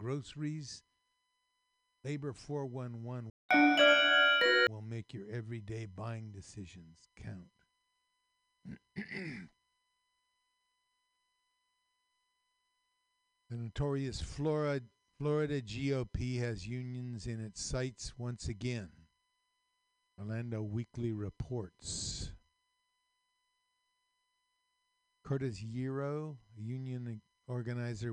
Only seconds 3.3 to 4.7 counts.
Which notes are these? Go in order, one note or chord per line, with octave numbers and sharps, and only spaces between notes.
D4 D#5 F#5 F#6 C#7 D7
D5 E5 F6 G#6 F#7
F#4 B4 A#6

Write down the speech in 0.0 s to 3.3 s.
groceries, Labor 411